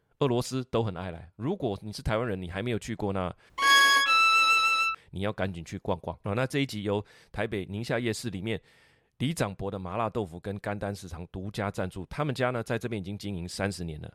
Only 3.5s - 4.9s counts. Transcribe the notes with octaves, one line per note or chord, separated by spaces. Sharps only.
C#6 G#6
E6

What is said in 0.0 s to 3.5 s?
俄罗斯都很爱来。如果你是台湾人，你还没有去过，那